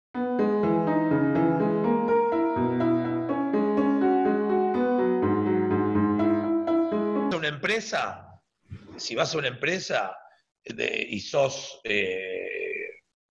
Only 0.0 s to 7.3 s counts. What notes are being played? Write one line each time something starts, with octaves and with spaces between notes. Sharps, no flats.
B3
G#3
E3
D#4
C#3
E3
G#3
A#3
A#4
E4
B2
E4
E4
C#4
G#3
C#4
F#4
G#3
F#4
B3
F#3
G#2
F#3
G#2
G#2
E4
E4
E4
G#3
C#4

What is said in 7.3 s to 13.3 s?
a una empresa, si vas a una empresa de- y sos eh,